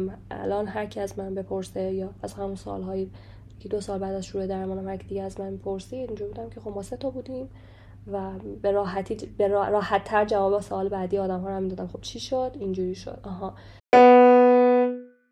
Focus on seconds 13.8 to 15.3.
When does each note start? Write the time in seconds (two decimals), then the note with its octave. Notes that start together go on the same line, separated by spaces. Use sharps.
13.93 B3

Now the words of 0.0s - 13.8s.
الان هر کی از من بپرسه یا از همون سالهایی که دو سال بعد از شروع درمانم هر دیگه از من پرسی اینجوری بودم که خب ما سه تا بودیم و به راحتی به راحت تر جواب سوال بعدی آدم ها رو می‌دادم. خب چی شد؟ اینجوری شد. آها.